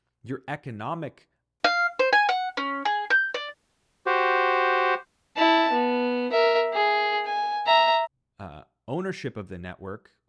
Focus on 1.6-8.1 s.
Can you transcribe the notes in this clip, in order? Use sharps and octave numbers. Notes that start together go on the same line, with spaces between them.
F5
C5
G#5
F#5
C#4
G#4
G6
D5
F#4 G4 C5
E4 A5
B3
A#4 E5
G#4
G#5
E5 A#5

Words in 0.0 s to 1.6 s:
your economic